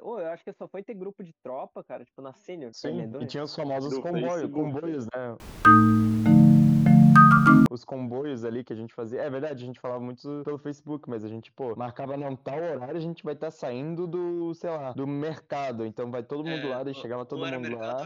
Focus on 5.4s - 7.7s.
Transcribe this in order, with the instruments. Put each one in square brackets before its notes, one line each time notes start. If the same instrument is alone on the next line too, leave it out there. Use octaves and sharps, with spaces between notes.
[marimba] A2 A3 D#4 D#6 G6
D3 F3 A3 D#4
D3 F3 A3
D#6 G6
D6 F6
D#3 A3 C4 D#4 D6 F6